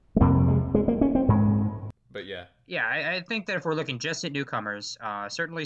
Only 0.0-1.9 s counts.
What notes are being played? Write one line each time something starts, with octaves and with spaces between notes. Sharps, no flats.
G#3
F2 C3 A#3
G#3
G#3
A#3
C#4
C4
G#2 G#3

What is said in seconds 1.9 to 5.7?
But yeah, yeah, I, I think that if we're looking just at newcomers, uh, certainly